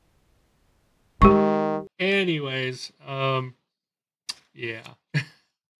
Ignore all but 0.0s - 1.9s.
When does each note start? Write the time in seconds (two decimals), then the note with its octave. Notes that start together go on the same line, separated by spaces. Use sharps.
1.22 D#3 G#3 G4 C#6